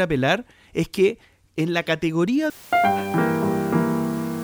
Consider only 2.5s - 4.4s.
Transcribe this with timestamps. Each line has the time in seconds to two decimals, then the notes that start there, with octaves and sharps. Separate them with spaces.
2.73 F5
2.84 G2 G5
3.14 E3 A#3
3.43 G2
3.72 E3 A#3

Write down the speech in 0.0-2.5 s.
apelar, es que en la categoría